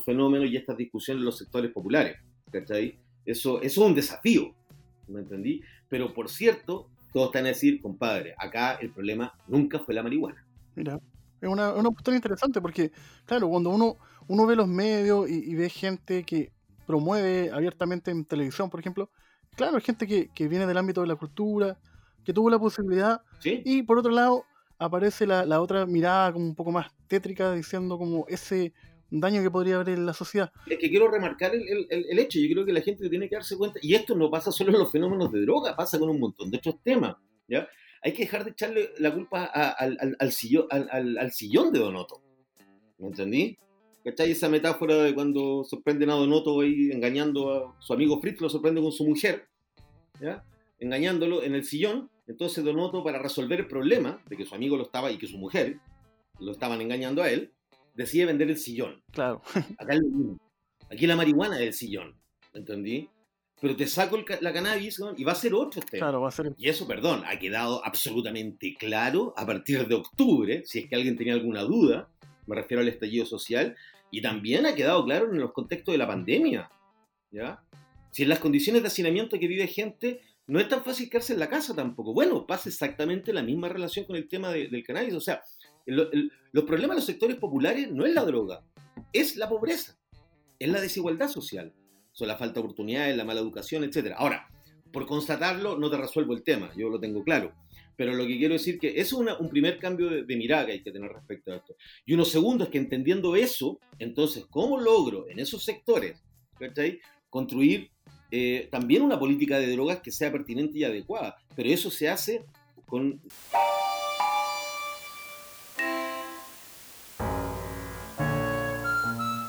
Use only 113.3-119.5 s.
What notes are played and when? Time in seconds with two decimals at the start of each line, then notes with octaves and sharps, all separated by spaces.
113.54 D5 F5 G5 A#5 D6
114.20 G#5 B5
115.79 C4 E4 A#6 E7
117.20 A1 F#2
118.18 A#1 D3 C#5 F5
118.84 F6
119.04 A#2
119.18 E6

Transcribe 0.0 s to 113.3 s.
fenómenos y estas discusiones en los sectores populares. ¿Cachai? Eso, eso es un desafío. ¿Me entendí? Pero por cierto, todos están a decir, compadre, acá el problema nunca fue la marihuana. Mira, es una, una postura interesante porque, claro, cuando uno, uno ve los medios y, y ve gente que promueve abiertamente en televisión, por ejemplo, claro, hay gente que, que viene del ámbito de la cultura, que tuvo la posibilidad, ¿Sí? y por otro lado aparece la, la otra mirada como un poco más tétrica diciendo como ese daño que podría haber en la sociedad. Es que quiero remarcar el, el- el- el hecho. Yo creo que la gente tiene que darse cuenta, y esto no pasa solo en los fenómenos de droga, pasa con un montón de otros temas. ¿ya? Hay que dejar de echarle la culpa a- al, al- al sillón, al, al- sillón de Donoto. ¿Me entendí? ¿Cachai? Esa metáfora de cuando sorprenden a Donoto ahí engañando a su amigo Fritz, lo sorprende con su mujer, ¿ya? engañándolo en el sillón. Entonces Donoto, para resolver el problema de que su amigo lo estaba y que su mujer lo estaban engañando a él, decide vender el sillón. Claro, Acá mismo. Aquí la marihuana es el sillón, ¿entendí? Pero te saco el la cannabis y va a ser otro tema. claro, va a ser. Y eso, perdón, ha quedado absolutamente claro a partir de octubre, si es que alguien tenía alguna duda, me refiero al estallido social, y también ha quedado claro en los contextos de la pandemia, ¿ya? Si en las condiciones de hacinamiento que vive gente, no es tan fácil quedarse en la casa tampoco. Bueno, pasa exactamente la misma relación con el tema de- del cannabis, o sea, el- el- los problemas de los sectores populares no es la droga, es la pobreza, es la desigualdad social, son la falta de oportunidades, la mala educación, etc. Ahora, por constatarlo, no te resuelvo el tema, yo lo tengo claro. Pero lo que quiero decir que es un primer cambio de, de mirada que hay que tener respecto a esto. Y uno segundo es que entendiendo eso, entonces, ¿cómo logro en esos sectores construir eh, también una política de drogas que sea pertinente y adecuada? Pero eso se hace con...